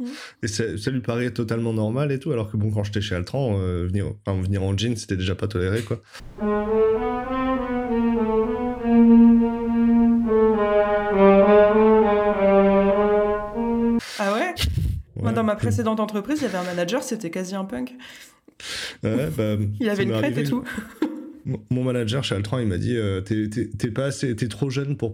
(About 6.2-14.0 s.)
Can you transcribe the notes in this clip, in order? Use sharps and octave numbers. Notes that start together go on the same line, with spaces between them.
G#3
A3
B3
C4
B3
A#3
A3
B3
A#3
A#3
A#3
A#3
A3
G#3
G3
G#3
A3
G#3
G3
G#3
A#3